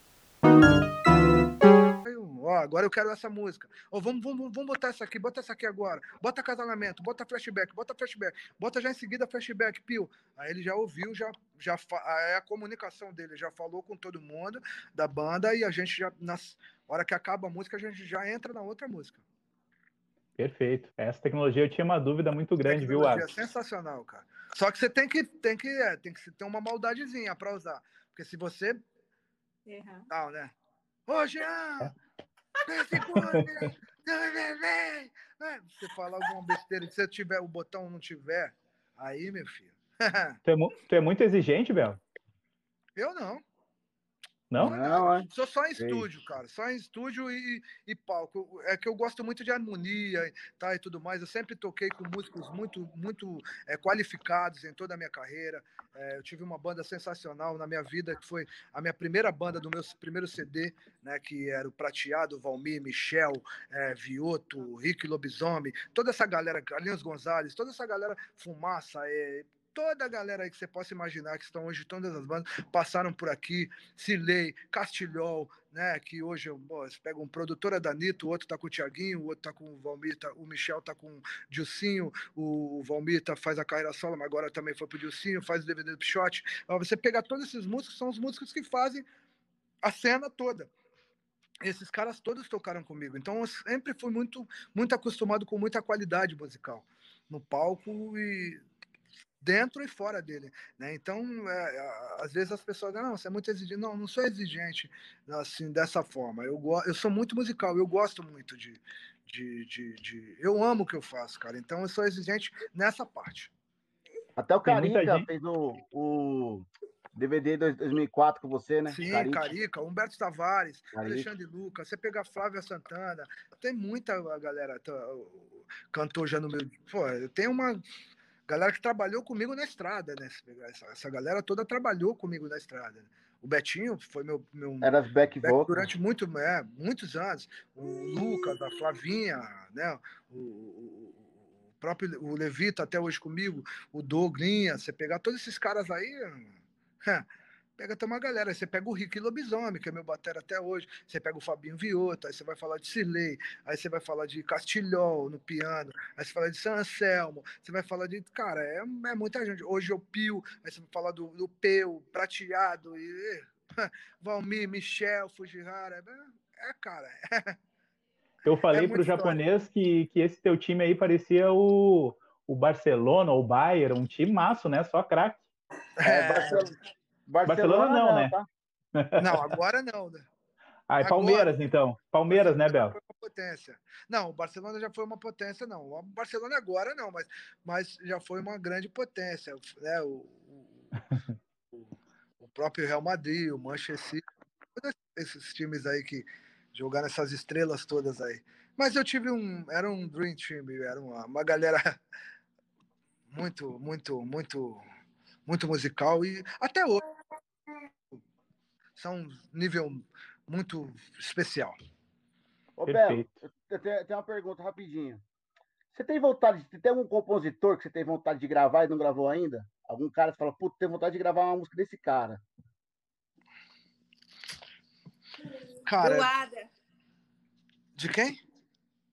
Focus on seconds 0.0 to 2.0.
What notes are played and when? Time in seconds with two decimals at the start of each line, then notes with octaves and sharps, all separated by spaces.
0.43 D#3 A#3 B3 D#4 F#4
0.62 C2 G2 D3 F6 G#6
0.82 D#5
1.05 D2 E3 B3 F4 E6 B6
1.61 G3 G#4 C#5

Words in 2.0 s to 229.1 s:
e, ó, agora eu quero essa música. Ou vamos, vamos, vamos botar essa aqui, bota essa aqui agora. Bota casamento, bota flashback, bota flashback, bota já em seguida flashback, pio. Aí ele já ouviu, já já é a comunicação dele, já falou com todo mundo da banda e a gente já nas hora que acaba a música, a gente já entra na outra música. Perfeito. Essa tecnologia eu tinha uma dúvida muito grande, viu, Arthur? É sensacional, cara. Só que você tem que tem que é, tem que ter uma maldadezinha para usar, porque se você Uhum. Não, né? Ô, Jean! Você falar alguma besteira, se você tiver o botão não tiver, aí, meu filho. tu, é, tu é muito exigente, Bel? Eu não. Não? Não, é. Sou só em estúdio, cara. Só em estúdio e, e palco. É que eu gosto muito de harmonia tá, e tudo mais. Eu sempre toquei com músicos muito, muito é, qualificados em toda a minha carreira. É, eu tive uma banda sensacional na minha vida, que foi a minha primeira banda do meu primeiro CD, né? Que era o Prateado, Valmir, Michel, é, Vioto, Rick Lobisomem, toda essa galera, Carlinhos Gonzalez, toda essa galera, Fumaça, é, toda a galera aí que você possa imaginar que estão hoje, todas as bandas passaram por aqui, Cilei, Castilhol, né, que hoje bom, você pega um produtor é Danito, o outro tá com o Tiaguinho, o outro tá com o Valmir, tá, o Michel tá com o Dilcinho, o Valmir tá, faz a carreira solo, mas agora também foi pro Dilcinho, faz o DVD do Pichote. Você pegar todos esses músicos, são os músicos que fazem a cena toda esses caras todos tocaram comigo. Então eu sempre fui muito muito acostumado com muita qualidade musical no palco e dentro e fora dele, né? Então, é, às vezes as pessoas não, você é muito exigente, não, não sou exigente assim dessa forma. Eu eu sou muito musical, eu gosto muito de, de, de, de, eu amo o que eu faço, cara. Então eu sou exigente nessa parte. Até o Carica fez o, o DVD 2004 com você, né? Sim, Carica, Carica Humberto Tavares, Carica. Alexandre Lucas, você pega Flávia Santana, tem muita galera tá, cantou já no meu. Pô, eu tenho uma galera que trabalhou comigo na estrada, né? Essa, essa galera toda trabalhou comigo na estrada. O Betinho foi meu. meu Era back, back durante muito, é, muitos anos. O Lucas, a Flavinha, né? O, o, o próprio o Levita até hoje comigo, o Douglinha, você pegar todos esses caras aí. Pega até uma galera. Aí você pega o Rick Lobisomem, que é meu batera até hoje. Você pega o Fabinho Vioto, aí você vai falar de Cirlei, aí você vai falar de Castilhol no piano, aí você fala de San Anselmo, você vai falar de. Cara, é, é muita gente. Hoje eu Pio, aí você vai falar do, do Peu, Prateado, e, Valmir, Michel, Fujihara. É, é cara. É, eu falei é pro japonês que, que esse teu time aí parecia o, o Barcelona ou o Bayern, um time maço, né? Só craque. É, Barcelona. Barcelona, Barcelona não, né? Tá? Não, agora não, né? Ah, é Palmeiras, agora, então. Palmeiras, né, Bel? Foi uma potência. Não, o Barcelona já foi uma potência, não. O Barcelona agora não, mas, mas já foi uma grande potência. Né? O, o, o próprio Real Madrid, o Manchester City, todos esses times aí que jogaram essas estrelas todas aí. Mas eu tive um. Era um Dream Team, era uma, uma galera muito, muito, muito, muito musical. E até hoje são um nível muito especial. Ô, Belo, eu tenho uma pergunta rapidinho. Você tem vontade, tem algum compositor que você tem vontade de gravar e não gravou ainda? Algum cara que fala, puta, tem vontade de gravar uma música desse cara? Cara. Do Ada. De quem?